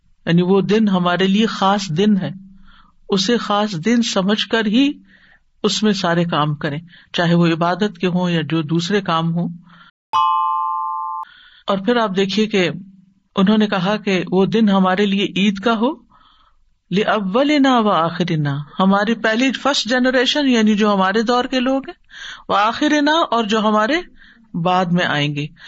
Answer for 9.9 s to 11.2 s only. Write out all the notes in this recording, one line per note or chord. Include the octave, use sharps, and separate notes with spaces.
A5 C6 D6